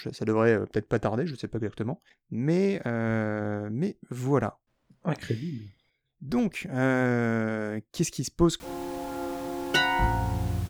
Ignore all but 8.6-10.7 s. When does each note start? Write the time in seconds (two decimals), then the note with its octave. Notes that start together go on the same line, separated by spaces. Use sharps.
8.63 F3 C#4
9.74 F#5 A#5 B5
9.99 A1 F2